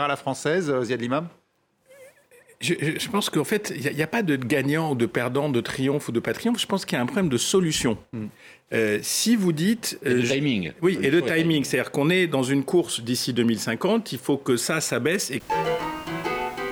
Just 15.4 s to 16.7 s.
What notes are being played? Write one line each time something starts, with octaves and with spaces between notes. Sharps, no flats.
E3 G4 A#4 C#5 A5
A3 B4 F5
F2 D#4 D#5 A#5
A#2 E3 F#3 E4
A3 B3 F#4 G#4 A4
B3 C4 G4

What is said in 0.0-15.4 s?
à la française, Ziad Limam? Je, je, pense qu'en fait, il n'y a, a, pas de gagnant ou de perdant, de triomphe ou de pas triomphe. Je pense qu'il y a un problème de solution. Mm. Euh, si vous dites... Et de euh, timing. Oui, et de timing. C'est-à-dire qu'on est dans une course d'ici 2050, il faut que ça, ça baisse et